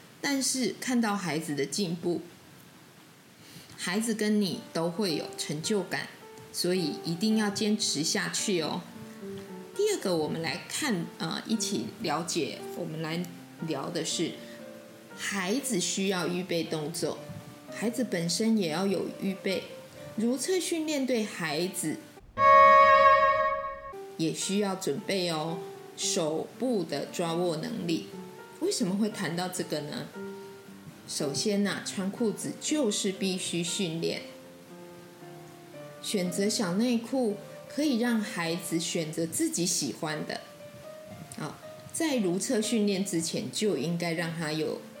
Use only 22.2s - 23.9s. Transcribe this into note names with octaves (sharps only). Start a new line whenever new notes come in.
C#5 D#5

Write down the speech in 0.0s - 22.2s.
但是看到孩子的进步，孩子跟你都会有成就感，所以一定要坚持下去哦。第二个，我们来看啊，一起了解，我们来聊的是孩子需要预备动作，孩子本身也要有预备，如厕训练对孩子。